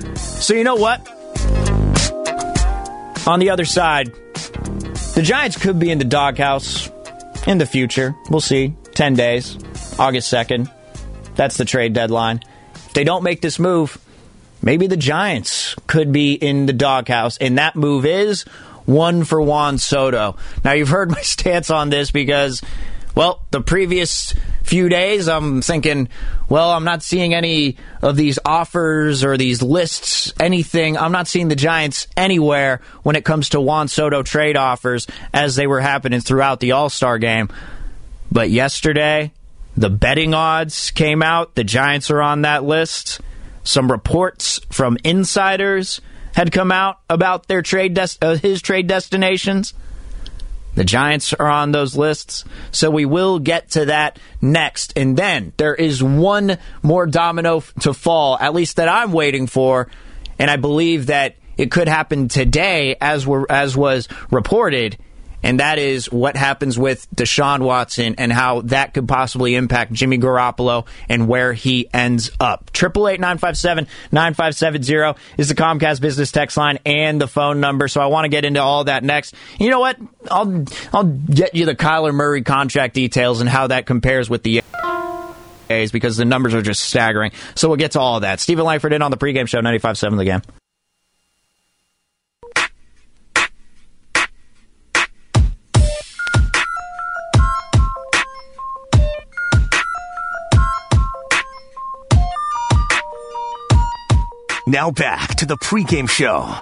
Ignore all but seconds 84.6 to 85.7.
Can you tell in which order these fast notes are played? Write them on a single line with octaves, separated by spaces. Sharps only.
F5 E5 F4 E4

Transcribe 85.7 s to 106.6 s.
A's because the numbers are just staggering. So we'll get to all that. Steven Langford in on the pregame show, 95.7 the game. Now back to the pregame show